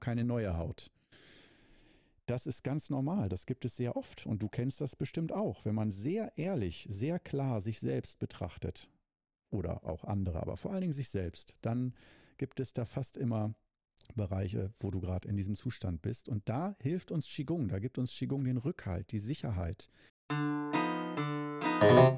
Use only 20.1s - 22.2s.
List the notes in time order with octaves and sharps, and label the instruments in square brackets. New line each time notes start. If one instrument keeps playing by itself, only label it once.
[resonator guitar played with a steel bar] D3
F3 B3 D#4
D3
F3 B3 D#4
[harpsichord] G#2
B2
C3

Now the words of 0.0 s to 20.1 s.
keine neue Haut. Das ist ganz normal, das gibt es sehr oft und du kennst das bestimmt auch, wenn man sehr ehrlich, sehr klar sich selbst betrachtet oder auch andere, aber vor allen Dingen sich selbst, dann gibt es da fast immer Bereiche, wo du gerade in diesem Zustand bist. Und da hilft uns Qigong, da gibt uns Qigong den Rückhalt, die Sicherheit,